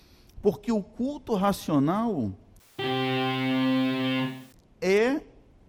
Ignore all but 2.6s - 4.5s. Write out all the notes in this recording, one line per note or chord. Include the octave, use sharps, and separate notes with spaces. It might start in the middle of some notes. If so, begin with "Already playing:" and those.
C3 G4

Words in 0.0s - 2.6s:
Porque o culto racional